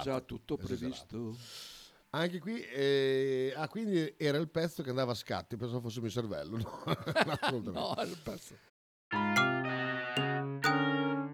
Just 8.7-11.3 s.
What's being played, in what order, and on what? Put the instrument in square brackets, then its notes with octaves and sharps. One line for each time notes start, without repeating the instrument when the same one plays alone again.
[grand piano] G#2 B5 [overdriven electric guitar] F4
[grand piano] C3 [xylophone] D6 F6 C7
[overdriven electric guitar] F#4 D#5
[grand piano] C#3 [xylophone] F7
[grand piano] D3 [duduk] C#4 [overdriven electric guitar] A#4 [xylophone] G5 D#6 F#6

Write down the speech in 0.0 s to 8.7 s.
già tutto Esagerate. previsto. Anche qui, eh, ah, quindi era il pezzo che andava a scatti, pensavo fosse il mio cervello. No, No, è il pezzo.